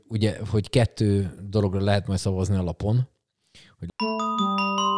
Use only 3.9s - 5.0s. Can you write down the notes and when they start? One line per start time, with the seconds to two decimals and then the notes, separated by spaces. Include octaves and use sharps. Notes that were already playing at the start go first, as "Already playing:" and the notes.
4.00 A3 B5
4.20 D#6
4.39 G3 D#6
4.58 B5
4.78 C6